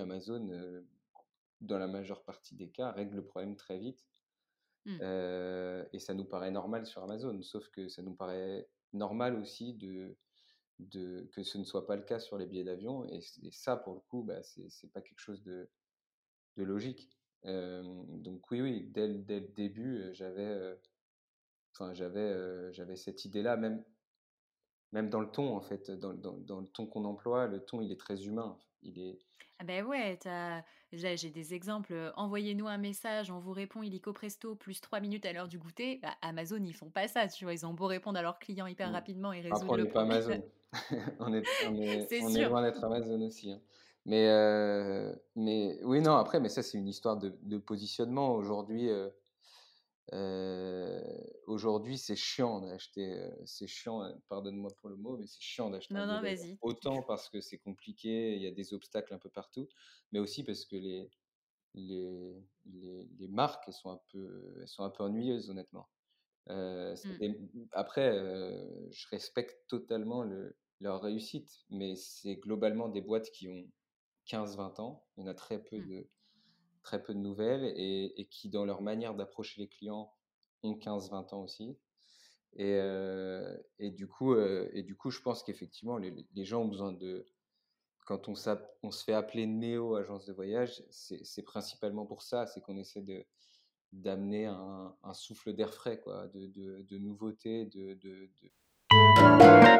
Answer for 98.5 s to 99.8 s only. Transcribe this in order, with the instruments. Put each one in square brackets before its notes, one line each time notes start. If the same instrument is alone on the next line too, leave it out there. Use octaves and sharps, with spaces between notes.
[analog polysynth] G#2 A3 [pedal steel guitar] B5
[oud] E2 A2 G3 [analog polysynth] D4 C#5 F6
[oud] G#2 E3 F4 [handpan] A#4 F5 F#5
[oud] F#3 C#4 [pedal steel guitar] A#3 C5 A#5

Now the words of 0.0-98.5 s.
Amazon, dans la majeure partie des cas, règle le problème très vite. Mmh. et ça nous paraît normal sur Amazon, sauf que ça nous paraît normal aussi de, de, que ce ne soit pas le cas sur les billets d'avion. Et, ça, pour le coup, bah, c'est pas quelque chose de, de logique. Donc oui, oui, dès, dès le début, j'avais enfin, j'avais j'avais cette idée-là, même même dans le ton en fait, dans, dans, le ton qu'on emploie, le ton il est très humain. Il est. Ah ben ouais, j'ai des exemples. Envoyez-nous un message, on vous répond illico presto, plus 3 minutes à l'heure du goûter. Bah, Amazon, ils font pas ça, tu vois. Ils ont beau répondre à leurs clients hyper mmh. rapidement et résoudre Après, le on pas Amazon. on est, on est, on est loin d'être Amazon aussi. Hein. Mais, euh, mais oui, non, après, mais ça, c'est une histoire de, de positionnement. Aujourd'hui, euh, euh, aujourd'hui, c'est chiant d'acheter. Euh, c'est chiant, euh, pardonne-moi pour le mot, mais c'est chiant d'acheter. Non, non, vas-y. Autant parce que c'est compliqué, il y a des obstacles un peu partout, mais aussi parce que les, les, les, marques, elles sont, un peu, elles sont un peu ennuyeuses, honnêtement. Mmh. après, je respecte totalement le, leur réussite, mais c'est globalement des boîtes qui ont 15-20 ans. Il y en a très peu mmh. de très peu de nouvelles et, qui, dans leur manière d'approcher les clients, ont 15-20 ans aussi. Et, euh, et, du coup, euh, et du coup, je pense qu'effectivement, les, gens ont besoin de. Quand on, on se fait appeler Néo Agence de voyage, c'est principalement pour ça, c'est qu'on essaie de d'amener un, souffle d'air frais, quoi, de, de, de nouveauté, de, de,